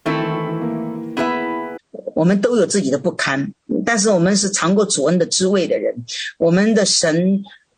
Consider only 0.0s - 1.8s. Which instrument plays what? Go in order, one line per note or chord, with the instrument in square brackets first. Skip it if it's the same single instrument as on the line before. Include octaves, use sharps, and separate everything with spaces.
[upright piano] D#3 [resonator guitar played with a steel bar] A3 C4 E4 A4
[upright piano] E3
E3
E3
A#3
[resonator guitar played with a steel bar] B3 E4 G#4 B4 E5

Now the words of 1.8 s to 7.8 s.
我们都有自己的不堪，但是我们是尝过主恩的滋味的人，我们的神，